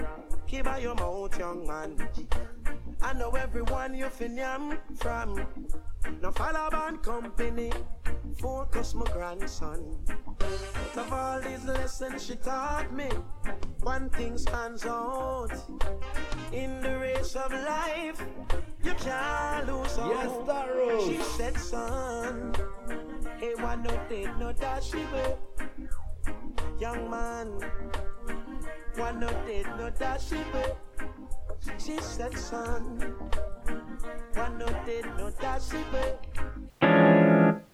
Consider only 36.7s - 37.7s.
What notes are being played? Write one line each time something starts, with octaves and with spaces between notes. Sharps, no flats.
E3 F3 G#3 C#4 D4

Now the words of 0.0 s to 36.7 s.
Keep by your mouth, young man. I know everyone you fin yam from. Now follow band company, focus my grandson. Out of all these lessons she taught me, one thing stands out. In the race of life, you can't lose out. Yes, Darrow. She said, son, hey, one no dead, no dashable. Young man, one no dead, no dashable. She said, son, one no dead, no dashable.